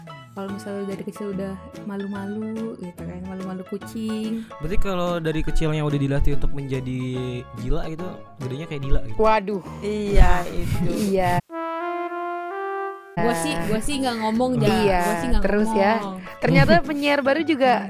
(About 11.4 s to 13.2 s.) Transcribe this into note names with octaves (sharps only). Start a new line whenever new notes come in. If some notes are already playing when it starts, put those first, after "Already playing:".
E4
F4
F4
G4